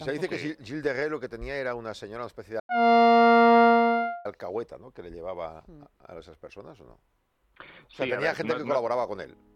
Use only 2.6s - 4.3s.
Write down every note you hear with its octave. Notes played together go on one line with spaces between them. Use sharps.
A#3 F5